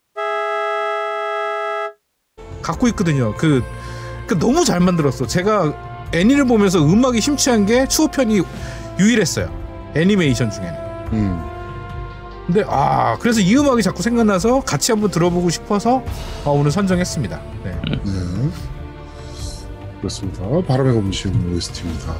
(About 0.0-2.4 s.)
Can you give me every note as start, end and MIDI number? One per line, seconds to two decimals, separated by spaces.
0.17 1.86 68
0.17 1.86 76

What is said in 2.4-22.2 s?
갖고 있거든요. 그, 그 너무 잘 만들었어. 제가 애니를 보면서 음악이 심취한 게 추호편이 유일했어요. 애니메이션 중에는. 음. 근데 아 그래서 이 음악이 자꾸 생각나서 같이 한번 들어보고 싶어서 어, 오늘 선정했습니다. 네. 네. 그렇습니다. 바람의 검신 OST입니다.